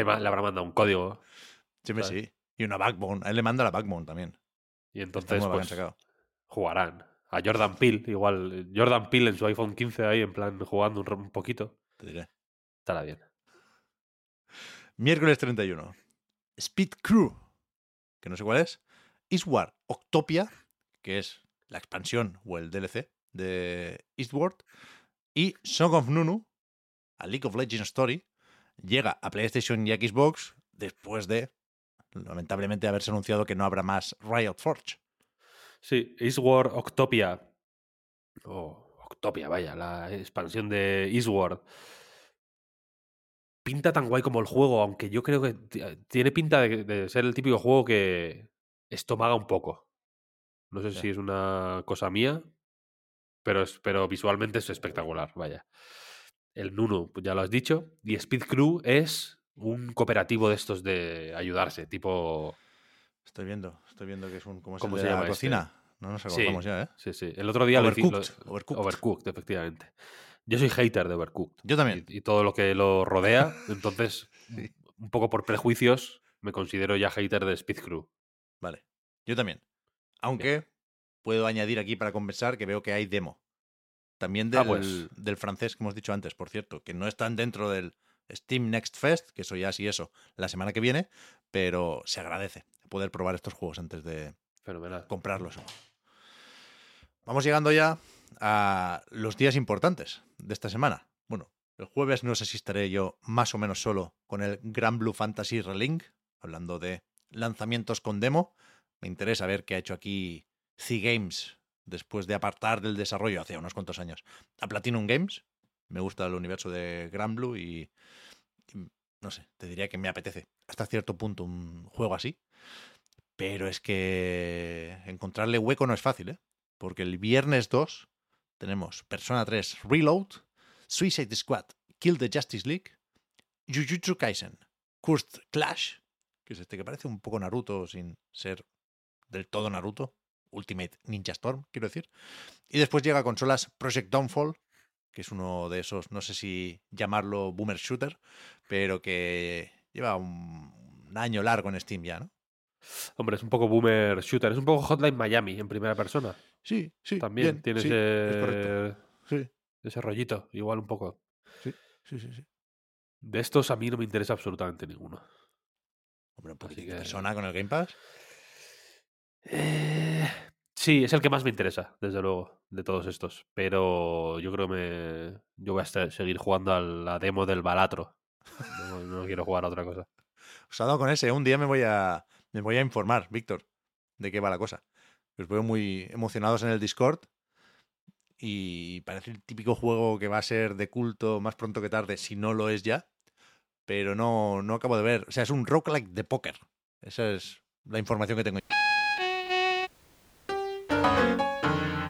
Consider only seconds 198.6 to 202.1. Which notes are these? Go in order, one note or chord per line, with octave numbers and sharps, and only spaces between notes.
G#5
F#4
F#4
G4
G1 D4 A#4
F#1 C#2 C#5 F#5 B5 D#6
F#3 A#3 B3 C#4 B4 C5
C#5 G#5
F2 D3 D#3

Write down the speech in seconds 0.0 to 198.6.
le habrá mandado un código. Siempre Vale. sí. Y una Backbone. A él le manda la Backbone también. Y entonces, pues, jugarán. A Jordan Peele, igual. Jordan Peele en su iPhone 15 ahí, en plan, jugando un, poquito. Te diré. Estará bien. Miércoles 31. Speed Crew. Que no sé cuál es. Eastward Octopia. Que es la expansión o el DLC de Eastward. Y Song of Nunu. A League of Legends Story. Llega a PlayStation y Xbox después de, lamentablemente, haberse anunciado que no habrá más Riot Forge. Sí, Eastward Octopia. O Octopia, vaya, la expansión de Eastward. Pinta tan guay como el juego, aunque yo creo que tiene pinta de, de ser el típico juego que estomaga un poco. No sé si es una cosa mía, pero, es, pero visualmente es espectacular, vaya. El Nunu, pues ya lo has dicho. Y Speed Crew es un cooperativo de estos de ayudarse, tipo Estoy viendo, estoy viendo que es un. ¿Cómo, es ¿Cómo el se de la llama este? cocina? No nos Sí. acordamos ya, ¿eh? Sí, sí. El otro día lo hice- lo- Overcooked, Overcooked. Overcooked, efectivamente. Yo soy hater de Overcooked. Yo también. Y, y todo lo que lo rodea. Entonces, Sí. un poco por prejuicios, me considero ya hater de Speed Crew. Vale. Yo también. Aunque puedo añadir aquí para compensar que veo que hay demo. También del, Ah, pues. del francés que hemos dicho antes, por cierto, que no están dentro del Steam Next Fest, que eso ya sí eso, la semana que viene, pero se agradece poder probar estos juegos antes de Fenomenal. comprarlos. vamos llegando ya a los días importantes de esta semana. Bueno, el jueves no sé si estaré yo más o menos solo con el Grand Blue Fantasy Relink, hablando de lanzamientos con demo. Me interesa ver qué ha hecho aquí C-Games después de apartar del desarrollo hace unos cuantos años a Platinum Games. Me gusta el universo de Grand Blue y, y no sé, te diría que me apetece hasta cierto punto un juego así. Pero es que encontrarle hueco no es fácil, ¿eh? Porque el viernes 2 tenemos Persona 3 Reload, Suicide Squad Kill the Justice League, Jujutsu Kaisen Cursed Clash, que es este que parece un poco Naruto sin ser del todo Naruto, Ultimate Ninja Storm, quiero decir. Y después llega a consolas Project Downfall, que es uno de esos, no sé si llamarlo boomer shooter, pero que lleva un, un año largo en Steam ya, ¿no? Hombre, es un poco boomer shooter. Es un poco Hotline Miami en primera persona. Sí, sí. También bien, tiene sí, ese, es correcto. Sí, ese rollito, igual un poco. sí, sí, sí, sí. De estos a mí no me interesa absolutamente ninguno. Hombre, un poquito que- persona con el Game Pass. Eh, sí, es el que más me interesa, desde luego, de todos estos. Pero yo creo que me, yo voy a estar- seguir jugando a la demo del Balatro. No, no quiero jugar a otra cosa. Os ha dado con ese. Un día me voy a, me voy a informar, Víctor, de qué va la cosa. Os veo muy emocionados en el Discord y parece el típico juego que va a ser de culto más pronto que tarde, si no lo es ya. Pero no, no acabo de ver. O sea, es un roguelike de póker. Esa es la información que tengo